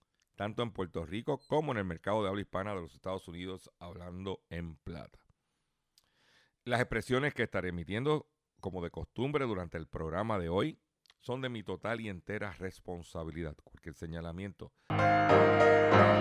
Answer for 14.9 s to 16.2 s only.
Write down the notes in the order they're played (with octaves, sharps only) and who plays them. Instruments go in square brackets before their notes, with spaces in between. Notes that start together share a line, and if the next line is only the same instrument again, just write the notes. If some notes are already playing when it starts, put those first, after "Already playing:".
Already playing: [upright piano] G#1 G#2 D#3
C5 F5
G#1 G#2 F3 A#4 D#5
F5
A#4 D#5
G#1 G#2 F3 C5
D#5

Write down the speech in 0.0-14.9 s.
tanto en Puerto Rico como en el mercado de habla hispana de los Estados Unidos, hablando en plata. Las expresiones que estaré emitiendo, como de costumbre, durante el programa de hoy, son de mi total y entera responsabilidad. Cualquier señalamiento